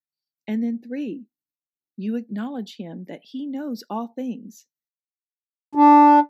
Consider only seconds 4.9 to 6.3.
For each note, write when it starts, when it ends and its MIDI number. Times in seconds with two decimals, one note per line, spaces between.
5.75 6.20 62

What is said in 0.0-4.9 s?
And then three, you acknowledge him that he knows all things,